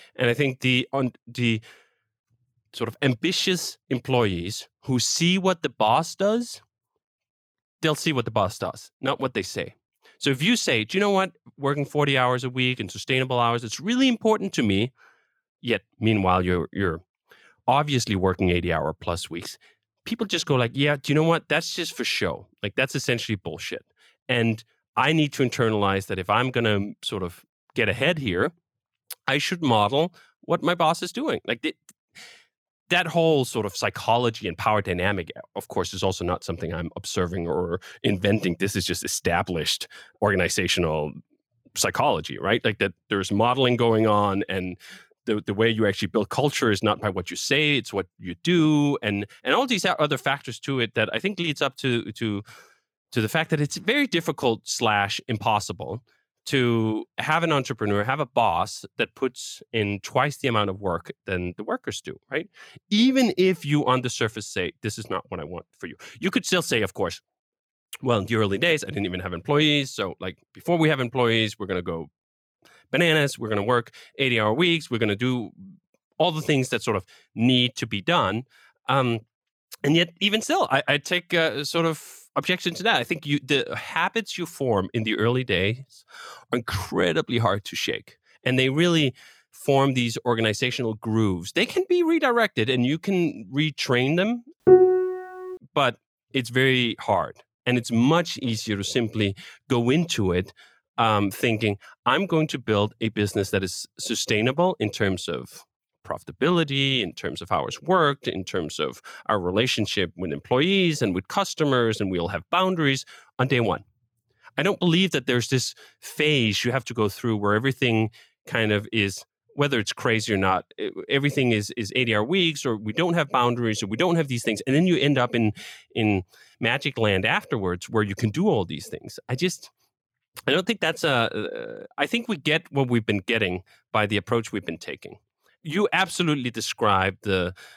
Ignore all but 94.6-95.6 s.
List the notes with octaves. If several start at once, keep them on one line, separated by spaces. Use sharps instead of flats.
F#4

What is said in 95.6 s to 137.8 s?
but it's very hard, and it's much easier to simply go into it. Um, thinking, I'm going to build a business that is sustainable in terms of profitability, in terms of hours worked, in terms of our relationship with employees and with customers, and we'll have boundaries on day one. I don't believe that there's this phase you have to go through where everything kind of is whether it's crazy or not everything is is 80 hour weeks or we don't have boundaries or we don't have these things and then you end up in in magic land afterwards where you can do all these things i just i don't think that's a uh, i think we get what we've been getting by the approach we've been taking you absolutely described the